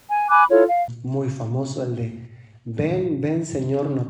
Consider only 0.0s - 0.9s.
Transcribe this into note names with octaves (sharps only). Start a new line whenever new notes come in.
G#5
G#5 B5 D6 F#6
E4 F4 A4 C#5
F5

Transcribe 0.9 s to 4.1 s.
muy famoso, el de Ven, ven Señor, no